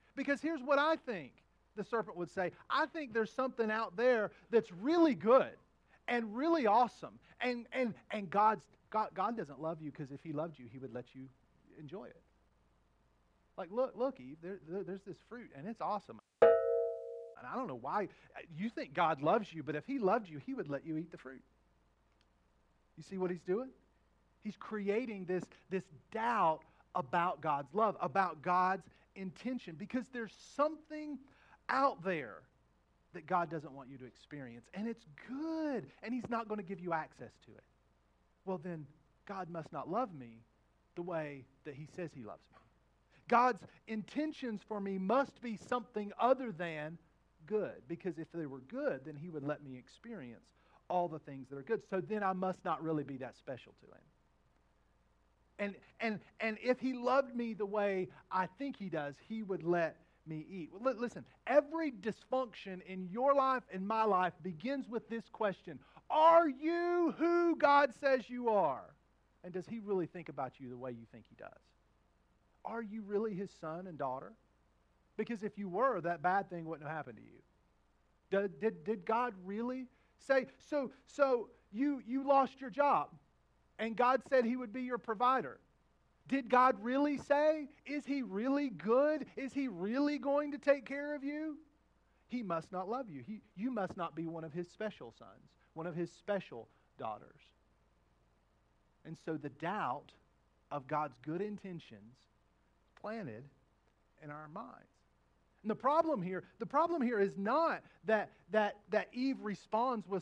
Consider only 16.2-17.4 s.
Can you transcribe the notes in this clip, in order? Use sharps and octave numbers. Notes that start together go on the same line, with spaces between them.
A#4 C5 E5